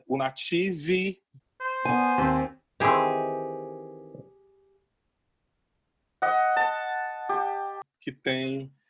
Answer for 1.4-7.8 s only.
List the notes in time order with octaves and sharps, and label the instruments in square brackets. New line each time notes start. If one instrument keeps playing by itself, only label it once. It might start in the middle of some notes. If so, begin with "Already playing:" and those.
[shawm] C5
[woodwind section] B3 [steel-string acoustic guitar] G#5
[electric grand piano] D#2 C4
[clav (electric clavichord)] D#3 E3 C4 [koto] G4 G#4
[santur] D#5 F#5
A5
G4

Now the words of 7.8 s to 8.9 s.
que tem